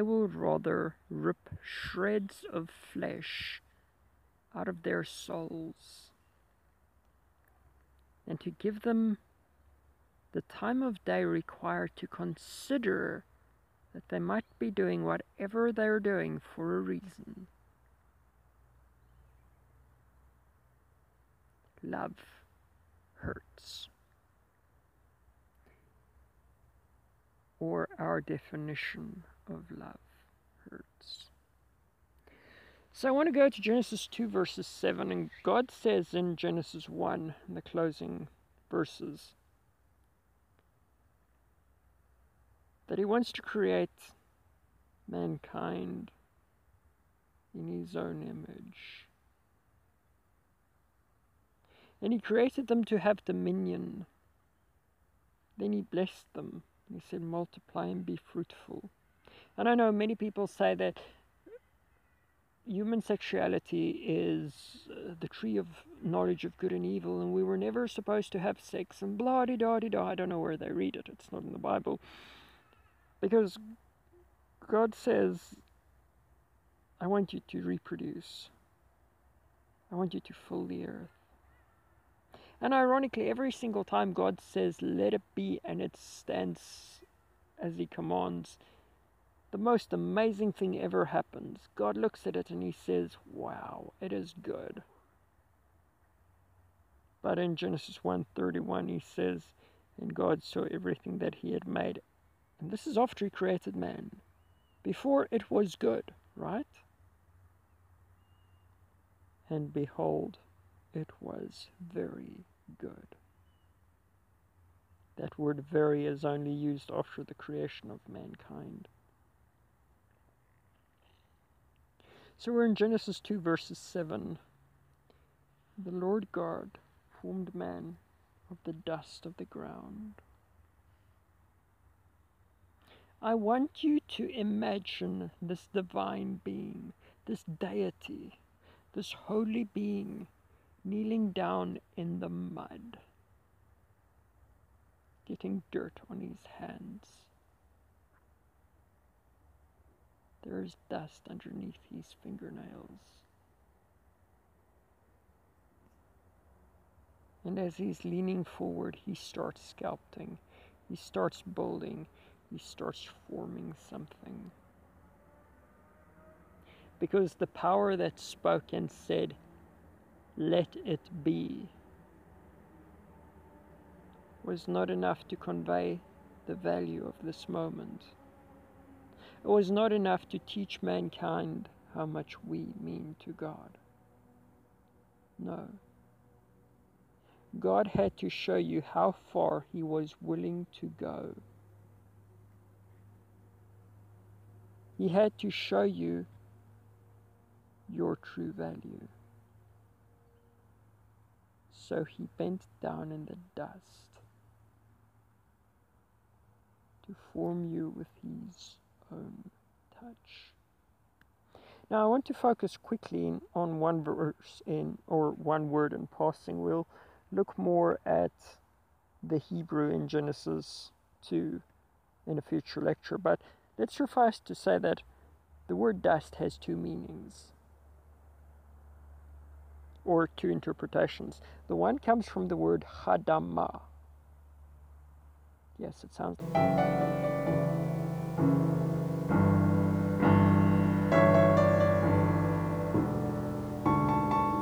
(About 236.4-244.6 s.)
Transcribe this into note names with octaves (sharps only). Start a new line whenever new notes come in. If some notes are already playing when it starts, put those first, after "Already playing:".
Already playing: F#1 F#2 E3
F#1 F#2 C#3 E3 E5 G5
D5 F#5
D5
D5
F#1 F#2 C#3 E3 D5
F#1 F#2 C#3 E3
G1 G2 E3
G1 G2 E3
G1 G2 E3 C#5 E5
C#5 E5
D5
D5
G1 G2 E3
E1 D2 D3
E1 D2 D3 A5 C#6
A5 C#6
A5 C#6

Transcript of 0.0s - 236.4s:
will rather rip shreds of flesh out of their souls and to give them the time of day required to consider that they might be doing whatever they're doing for a reason. Love hurts. Or our definition of love hurts. So I want to go to Genesis 2, verses 7, and God says in Genesis 1, in the closing verses, that He wants to create mankind in His own image. And He created them to have dominion. Then He blessed them. He said, Multiply and be fruitful. And I know many people say that human sexuality is uh, the tree of knowledge of good and evil, and we were never supposed to have sex, and blah de da de da. I don't know where they read it, it's not in the Bible. Because God says, I want you to reproduce, I want you to fill the earth. And ironically, every single time God says, let it be, and it stands as He commands, the most amazing thing ever happens. God looks at it and he says, Wow, it is good. But in Genesis 1:31 he says, And God saw everything that he had made. And this is after he created man. Before it was good, right? And behold, it was very good. That word very is only used after the creation of mankind. So we're in Genesis 2, verses 7. The Lord God formed man of the dust of the ground. I want you to imagine this divine being, this deity, this holy being kneeling down in the mud, getting dirt on his hands. There is dust underneath his fingernails. And as he's leaning forward, he starts sculpting, he starts building, he starts forming something. Because the power that spoke and said, Let it be, was not enough to convey the value of this moment. It was not enough to teach mankind how much we mean to God. No. God had to show you how far He was willing to go. He had to show you your true value. So he bent down in the dust to form you with his own touch. Now I want to focus quickly on one verse in or one word in passing. We'll look more at the Hebrew in Genesis 2 in a future lecture, but let's suffice to say that the word dust has two meanings or two interpretations. The one comes from the word hadama. Yes, it sounds